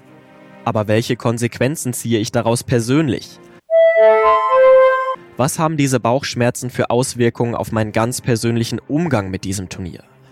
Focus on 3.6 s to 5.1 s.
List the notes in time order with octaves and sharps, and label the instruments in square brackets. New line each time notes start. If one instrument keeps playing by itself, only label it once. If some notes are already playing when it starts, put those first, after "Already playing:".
[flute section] E5
A4
C6
C5
C6